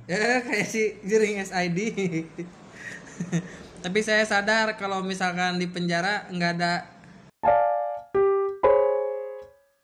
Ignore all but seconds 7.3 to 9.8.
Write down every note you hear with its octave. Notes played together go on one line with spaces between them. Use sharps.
D5 F5 G#5 A5
G4
G#4 C5 C#5 G#5 B5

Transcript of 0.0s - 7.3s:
ya kayak si jering SID tapi saya sadar kalau misalkan di penjara nggak ada